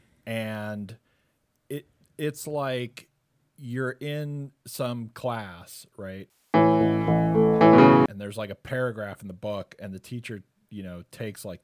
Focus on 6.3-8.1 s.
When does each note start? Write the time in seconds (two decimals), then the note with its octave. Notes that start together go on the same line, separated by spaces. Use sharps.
6.54 A2 E3
6.80 A1
7.08 A1
7.35 A3
7.61 A2 E3
7.73 B2
7.78 C#3